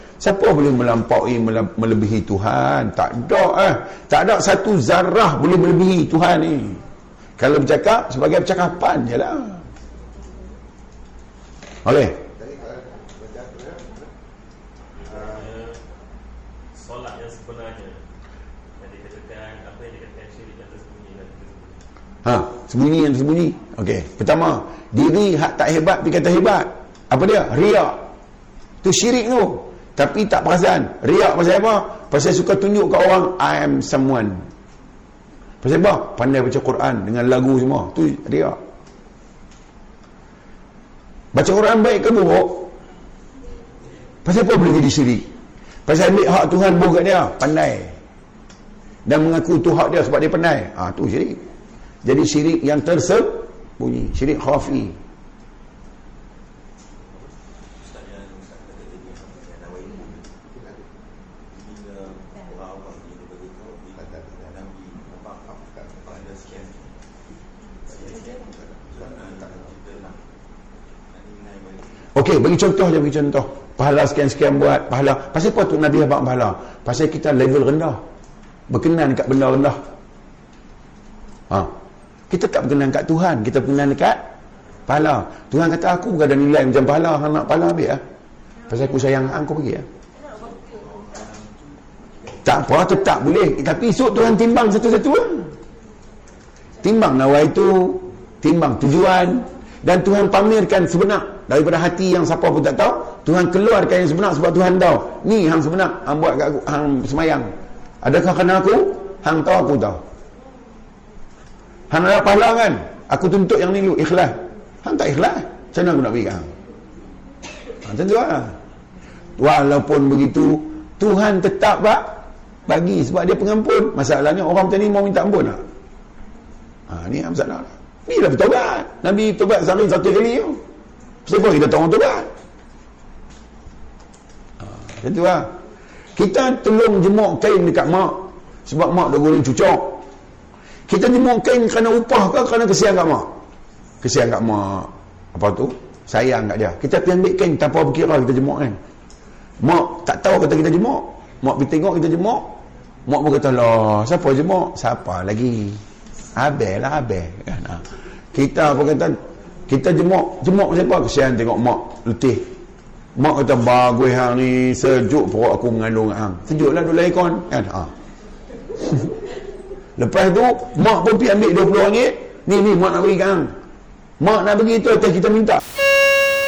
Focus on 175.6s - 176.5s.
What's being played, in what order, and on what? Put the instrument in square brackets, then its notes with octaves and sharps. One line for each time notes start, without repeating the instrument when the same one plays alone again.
[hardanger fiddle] C#5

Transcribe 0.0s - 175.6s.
Siapa boleh melampaui mele- melebihi Tuhan? Tak ada eh. Tak ada satu zarah boleh melebihi Tuhan ni. Kalau bercakap sebagai percakapan je lah. Boleh? Jadi kalau baca tu ya, uh, solat yang sebenarnya yang dikatakan apa yang dikatakan syirik dan tersembunyi dan tersembunyi Ha, sembunyi yang tersembunyi. Okey. Pertama, diri hak tak hebat tapi kata hebat. Apa dia? Riak. Tu syirik tu. Tapi tak perasan. Riak pasal apa? Pasal suka tunjuk kat orang I am someone. Pasal apa? Pandai baca Quran dengan lagu semua. Tu riak. Baca Quran baik ke buruk? Pasal apa boleh jadi syirik? Pasal ambil hak Tuhan buh kat dia, pandai. Dan mengaku tu hak dia sebab dia pandai. Ha, tu syirik. Jadi syirik yang tersembunyi, syirik khafi. Okey, bagi contoh je, bagi contoh. Pahala sekian-sekian buat, pahala. Pasal apa tu Nabi abang pahala? Pasal kita level rendah. Berkenan kat benda rendah. Ha. Kita tak berkenan kat Tuhan, kita berkenan dekat pahala. Tuhan kata aku bukan ada nilai macam pahala, hang nak pahala ambil ah. Pasal aku sayang hang, aku pergi ah. Tak apa, tetap boleh. Tapi esok Tuhan timbang satu-satu lah. Timbang nawai itu, timbang tujuan. Dan Tuhan pamerkan sebenar. Daripada hati yang siapa pun tak tahu Tuhan keluarkan yang sebenar sebab Tuhan tahu. Ni hang sebenar hang buat kat aku hang semayang. Adakah kena aku? Hang tahu aku tahu. Hang nak pahala kan? Aku tuntut yang ni lu ikhlas. Hang tak ikhlas? Macam mana aku nak bagi hang? Ha, macam tu lah. Walaupun begitu Tuhan tetap pak bagi sebab dia pengampun. Masalahnya orang macam ni mau minta ampun tak? Ha, ni masalah ni lah bertobat Nabi tobat sampai satu kali tu Kenapa kita tolong kan? Ha, itu lah. Kita tolong jemuk kain dekat mak. Sebab mak dah goreng cucuk. Kita jemuk kain kerana upah ke kerana kesian kat mak? Kesian kat mak. Apa tu? Sayang kat dia. Kita pergi ambil kain tanpa berkira kita jemuk kan. Mak tak tahu kata kita jemuk. Mak pergi tengok kita jemuk. Mak pun kata lah. Siapa jemuk? Siapa lagi? Abel lah Abel. Kan? Ha. Kita apa kata kita jemuk jemuk siapa? Kesian tengok mak letih. Mak kata bagus hang ni sejuk perut aku mengandung hang. Sejuk lah dulu ikon kan? Ha. lepas tu mak pun pergi ambil 20 ringgit ni ni mak nak bagi hang. Mak nak bagi tu atas kita minta